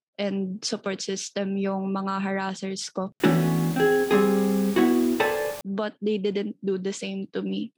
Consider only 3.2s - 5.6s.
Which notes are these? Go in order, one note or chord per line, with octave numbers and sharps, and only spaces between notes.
E3 A3 B3 C#4 D4 F#4
C4 G#4
G3 C4 G#4
B3 E4 F#4
A4 B4 C5 D5 G#5 A5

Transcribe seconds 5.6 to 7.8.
But they didn't do the same to me.